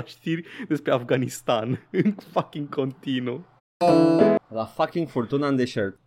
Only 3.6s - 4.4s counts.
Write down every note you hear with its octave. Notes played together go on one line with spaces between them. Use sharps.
F3
D3 E3
G#3 B3 E4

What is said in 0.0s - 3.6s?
la știri despre Afganistan în fucking continuu.